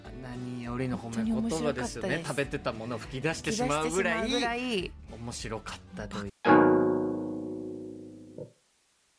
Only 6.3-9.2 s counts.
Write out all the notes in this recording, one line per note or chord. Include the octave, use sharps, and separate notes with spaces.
G#1 B2 D#3 F#3 A#3 G#5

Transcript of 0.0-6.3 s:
何よりの褒め言葉ですよね。食べてたものを吹き出してしまうぐらい面白かったという。